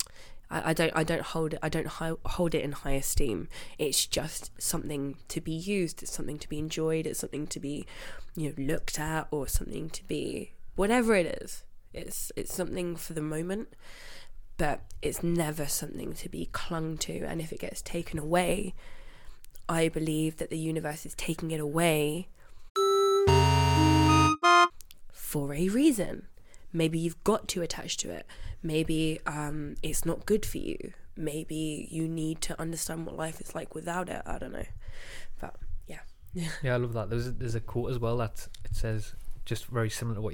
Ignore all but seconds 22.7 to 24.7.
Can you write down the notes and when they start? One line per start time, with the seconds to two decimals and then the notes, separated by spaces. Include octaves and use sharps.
22.76 G4 E6
23.27 F2 C#3 A#5
23.76 D#4
24.09 D#6
24.44 F4 C6 D#6